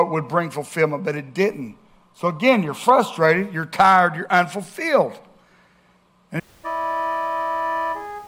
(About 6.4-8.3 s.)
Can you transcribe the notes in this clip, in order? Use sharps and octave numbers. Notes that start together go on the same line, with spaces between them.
E4 D5 D#5
G#4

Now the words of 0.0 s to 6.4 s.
it would bring fulfillment, but it didn't. So again, you're frustrated, you're tired, you're unfulfilled. And